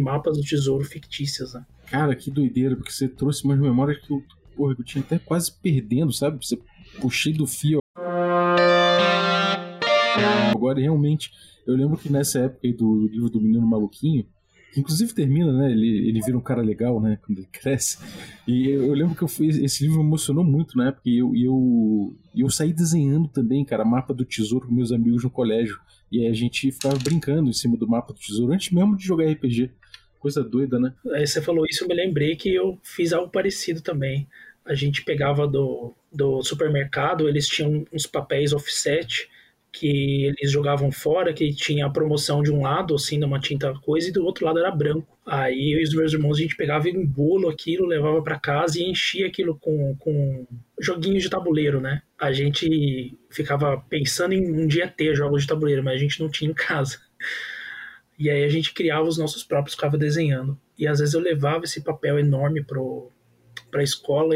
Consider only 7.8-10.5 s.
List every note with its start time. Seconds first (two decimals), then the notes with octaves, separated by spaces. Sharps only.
8.03 F3
8.58 D5
8.99 G3
9.82 A#4 D5 F5
10.18 A#2 G#3